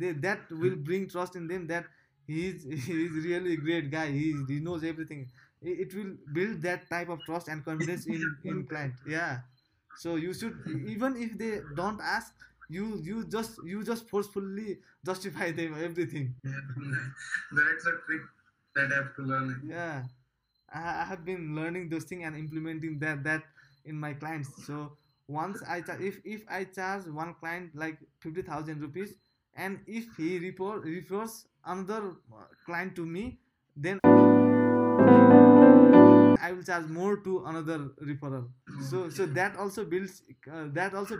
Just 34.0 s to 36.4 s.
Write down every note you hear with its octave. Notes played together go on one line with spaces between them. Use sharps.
A2 F#3 B3 D4
A2 E3 G3 C4
B3
C4
B3 D4
D4
C4
A2 F#3 B3 D4